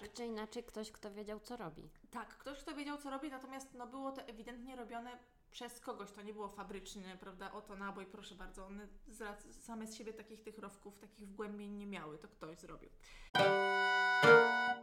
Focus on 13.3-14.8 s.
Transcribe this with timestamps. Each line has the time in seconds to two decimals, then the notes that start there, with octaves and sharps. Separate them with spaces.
13.35 G3 F#5 G5 B5
14.22 A#3 D5 F5